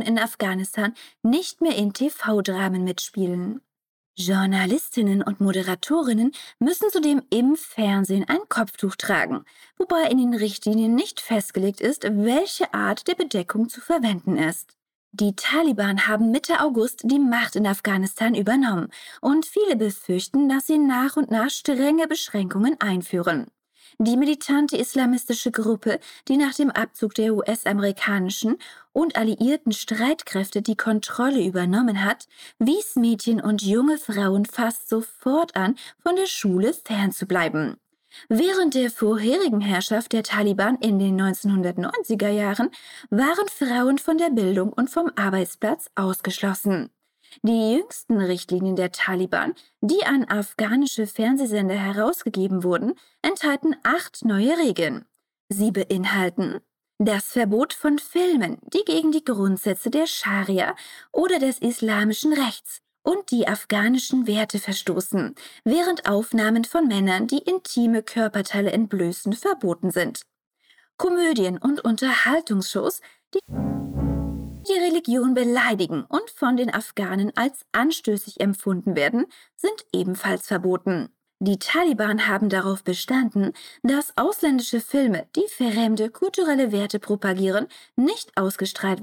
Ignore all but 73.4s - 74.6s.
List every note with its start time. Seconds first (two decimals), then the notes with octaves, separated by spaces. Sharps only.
73.51 F#1 E2 C#3 G#3 C4
73.94 C#2 C3 E3 A3 C#4